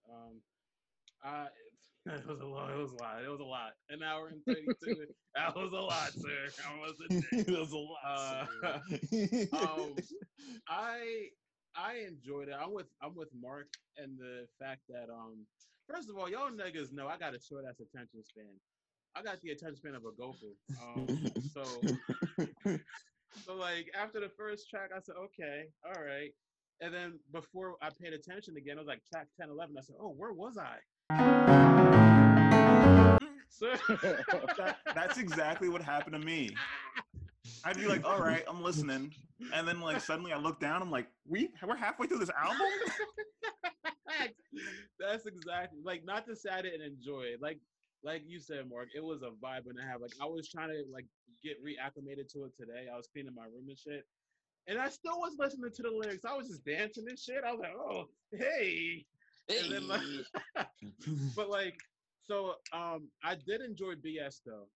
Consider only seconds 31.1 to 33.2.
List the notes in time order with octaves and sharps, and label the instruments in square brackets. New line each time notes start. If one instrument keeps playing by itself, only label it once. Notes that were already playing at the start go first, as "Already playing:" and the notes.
Already playing: [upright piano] D#3
B3
C#4
[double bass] C#3 [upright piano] F#3
[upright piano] E3
F#3
E3
[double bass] A2 [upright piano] D#3
[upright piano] C#3
D#3
A3
B3
[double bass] F#2 [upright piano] C#4
[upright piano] A3